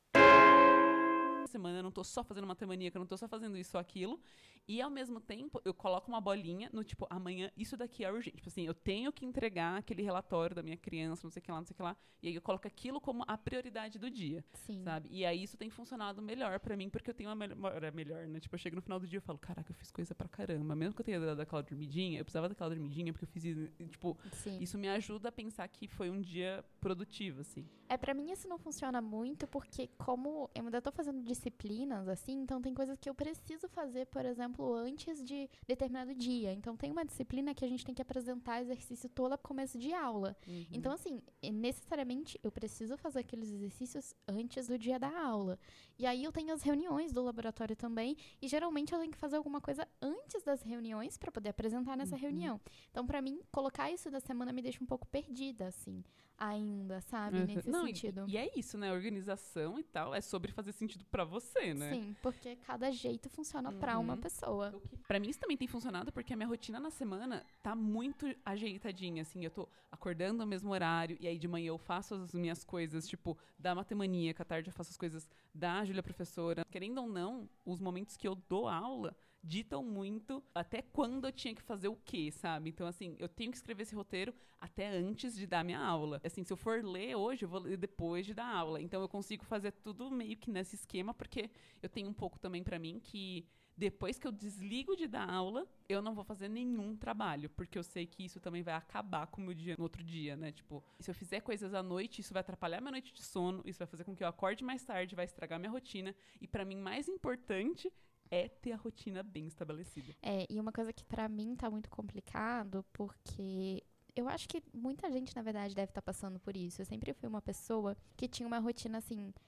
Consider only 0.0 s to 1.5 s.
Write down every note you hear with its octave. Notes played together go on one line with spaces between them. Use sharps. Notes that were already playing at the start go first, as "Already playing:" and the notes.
C#4 E4 G#4 C5